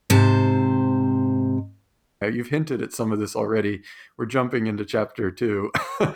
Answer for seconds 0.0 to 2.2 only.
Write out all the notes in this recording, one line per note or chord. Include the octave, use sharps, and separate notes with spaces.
G#2 C3 C5 A5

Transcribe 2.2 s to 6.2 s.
Uh, you've hinted at some of this already. We're jumping into chapter two.